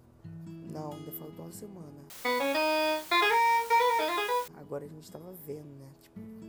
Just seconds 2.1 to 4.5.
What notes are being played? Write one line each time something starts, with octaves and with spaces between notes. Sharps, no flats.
B3
C#4
D#4
F4
G#4
A#4
A#4
B4
A#4
D#4
F4
G#4
B4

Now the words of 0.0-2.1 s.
Não, ainda faltou uma semana.